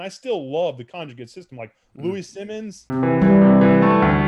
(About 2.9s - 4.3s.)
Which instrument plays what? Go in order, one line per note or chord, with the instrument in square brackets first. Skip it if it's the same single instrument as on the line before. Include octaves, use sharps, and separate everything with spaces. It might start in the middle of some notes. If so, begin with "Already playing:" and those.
Already playing: [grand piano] C3
E3
[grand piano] E3 [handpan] G3
[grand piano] C3
E3
A3
D2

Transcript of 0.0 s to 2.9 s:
I still love the conjugate system, like Mm. Louie Simmons,